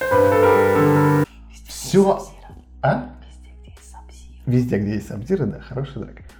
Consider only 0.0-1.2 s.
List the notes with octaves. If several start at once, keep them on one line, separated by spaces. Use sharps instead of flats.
C5
G2 B4
A4
G3 A#4
D3 A4
A#4